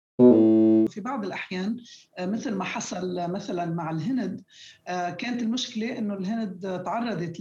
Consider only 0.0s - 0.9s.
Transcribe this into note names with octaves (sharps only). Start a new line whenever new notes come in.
B2
A2